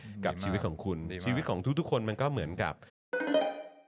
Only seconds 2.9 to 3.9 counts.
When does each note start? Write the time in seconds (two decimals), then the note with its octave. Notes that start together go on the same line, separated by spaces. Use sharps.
3.13 B4
3.20 D#4
3.27 D4
3.34 D#5
3.41 G5